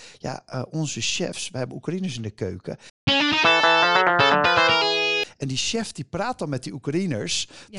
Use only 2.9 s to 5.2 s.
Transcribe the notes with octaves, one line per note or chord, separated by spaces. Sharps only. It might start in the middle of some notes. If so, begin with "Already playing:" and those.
C#4
D4
D#4
E3 A4
E3
F3
F#3
F3
C#3 A4
D3
F3 B4
E3 C5
A#4
G#4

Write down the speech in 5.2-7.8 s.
En die chef die praat dan met die Oekraïners Ja.